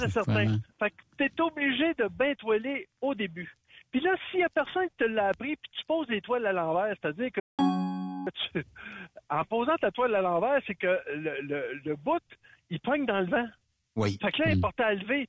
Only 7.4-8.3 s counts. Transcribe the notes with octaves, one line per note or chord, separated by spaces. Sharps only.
F#3 C#4 G#5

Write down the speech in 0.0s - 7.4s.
et certain. Vraiment. Fait que t'es obligé de bien toiler au début. Puis là, s'il y a personne qui te l'a appris, puis tu poses les toiles à l'envers, c'est-à-dire que